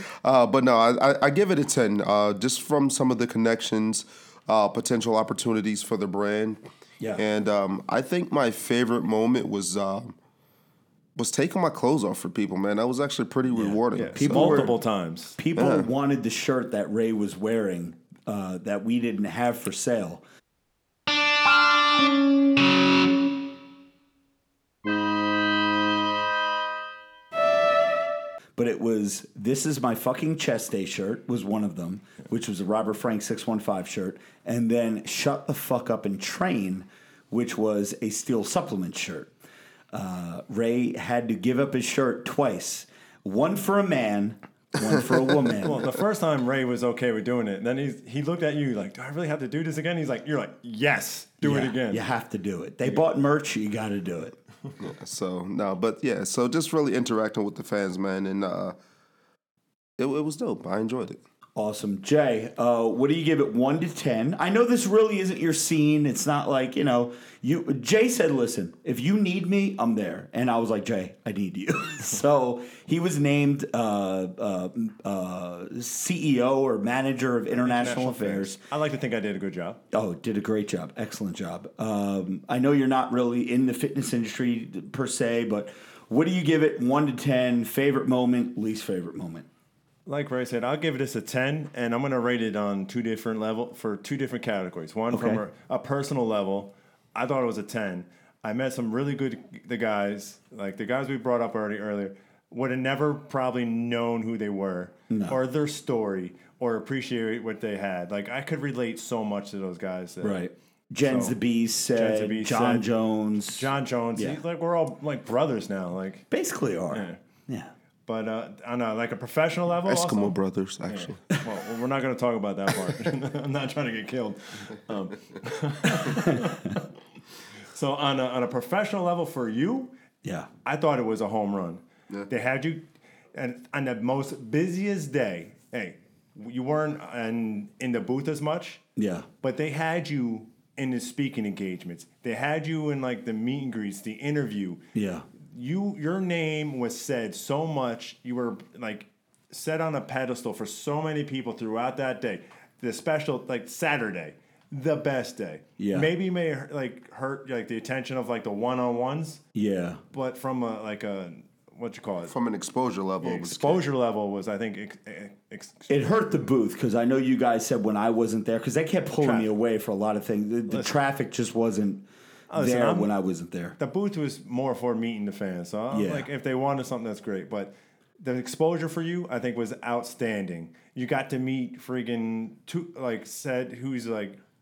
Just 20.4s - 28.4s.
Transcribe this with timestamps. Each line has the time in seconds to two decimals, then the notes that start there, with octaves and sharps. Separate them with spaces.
21.08 D4
21.46 G#5 C6 F6
21.99 C#4
22.57 C#3 F#3
24.85 G#2 C5 D#5 B5
27.35 D5 E5